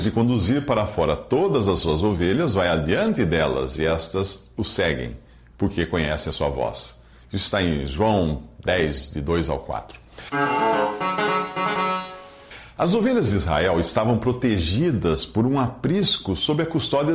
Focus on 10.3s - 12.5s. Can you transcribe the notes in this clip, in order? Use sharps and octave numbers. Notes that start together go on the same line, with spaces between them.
C#3
B2
A2
G#2
F#3
G#3
F#3
F#3
G#3
F#3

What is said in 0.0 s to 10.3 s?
de conduzir para fora todas as suas ovelhas, vai adiante delas e estas o seguem, porque conhecem a sua voz. Isso está em João 10, de 2 ao 4.